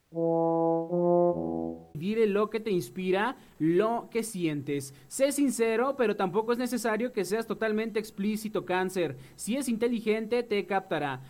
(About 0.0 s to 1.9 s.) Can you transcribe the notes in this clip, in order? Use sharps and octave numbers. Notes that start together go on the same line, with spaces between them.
E3
F3
E2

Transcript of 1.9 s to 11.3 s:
dile lo que te inspira, lo que sientes. Sé sincero, pero tampoco es necesario que seas totalmente explícito cáncer. Si es inteligente, te captará.